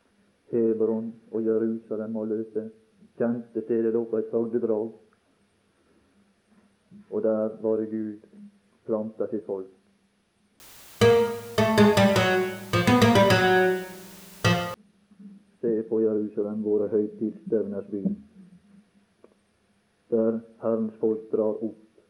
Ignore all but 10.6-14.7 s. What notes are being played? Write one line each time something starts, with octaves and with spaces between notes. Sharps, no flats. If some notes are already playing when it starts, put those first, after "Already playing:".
A#3
A3
G#3
G3
F#3
F3
B3
A#3
G3
F#3
F3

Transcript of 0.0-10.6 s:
Hebron og Jerusalem og løse kjente stedet lå på et sagdedrag. Og der var det Gud planta til folk.